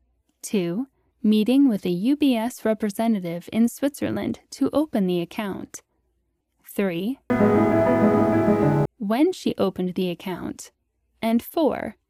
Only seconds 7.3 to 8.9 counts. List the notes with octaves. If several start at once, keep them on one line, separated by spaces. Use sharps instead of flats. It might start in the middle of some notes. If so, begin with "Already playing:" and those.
Already playing: A2 B3 E4
G#3
A2
E4
B3
G#3
A2
E4
G#3
D3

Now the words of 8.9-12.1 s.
When she opened the account. And 4.